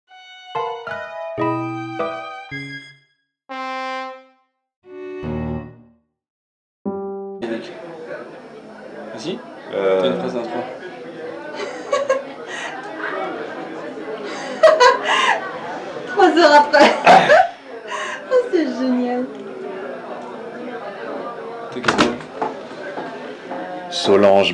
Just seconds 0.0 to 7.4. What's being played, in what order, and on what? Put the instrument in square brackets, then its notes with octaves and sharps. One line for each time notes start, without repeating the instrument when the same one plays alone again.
[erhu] F#5
[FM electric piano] A#4 B4 [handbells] F5 A5 C6
[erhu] D#5 [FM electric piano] E5 G#5 B5 [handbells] F6 F#6
[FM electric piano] B2 [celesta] E4 D#6 E7 [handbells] G#4 D#5 B5 [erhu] G5
[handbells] B4 E5 D6 [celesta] D5 [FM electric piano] D#6
[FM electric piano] C#3 [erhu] G#6 [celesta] C7
[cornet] C4
[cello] D4 F#4
[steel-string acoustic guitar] D#2 A#2
[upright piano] G3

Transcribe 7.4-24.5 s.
Eric. Vas-y. Euh, T'as une phrase d'intro. Trois heures après. oh, c'est génial. Solange